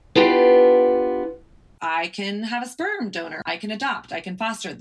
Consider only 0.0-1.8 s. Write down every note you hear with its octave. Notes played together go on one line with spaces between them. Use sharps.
B3 D4 F4 G4